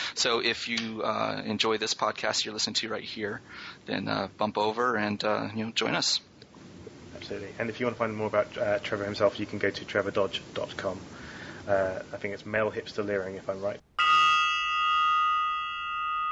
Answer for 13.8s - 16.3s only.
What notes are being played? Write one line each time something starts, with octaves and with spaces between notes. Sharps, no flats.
D#6 F6 B6 E7 F7